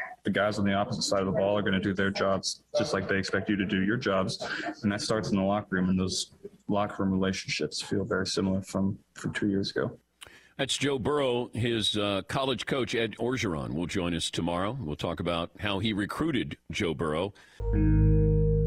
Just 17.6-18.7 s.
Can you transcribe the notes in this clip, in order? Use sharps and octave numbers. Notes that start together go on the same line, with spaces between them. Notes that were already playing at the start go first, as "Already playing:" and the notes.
Already playing: G#1 A#4
G#2 D#3
G#1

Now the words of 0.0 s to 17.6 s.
the guys on the opposite side of the ball are going to do their jobs just like they expect you to do your jobs, and that starts in the locker room. And those locker room relationships feel very similar from from two years ago. That's Joe Burrow. His uh, college coach, Ed Orgeron, will join us tomorrow. We'll talk about how he recruited Joe Burrow.